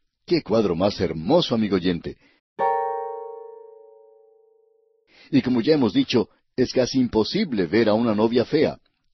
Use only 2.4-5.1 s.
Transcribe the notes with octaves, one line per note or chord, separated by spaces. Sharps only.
A4 A#4 C#5 G5 A#5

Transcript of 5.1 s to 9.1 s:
Y como ya hemos dicho, es casi imposible ver a una novia fea.